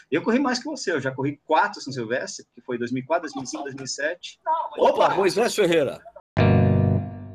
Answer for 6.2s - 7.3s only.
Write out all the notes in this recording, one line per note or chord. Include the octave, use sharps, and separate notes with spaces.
G1 B2 A#3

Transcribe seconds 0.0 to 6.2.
Eu corri mais que você. Eu já corri quatro São Silvestre, que foi 2004, 2005, 2007. Opa, Moisés Ferreira.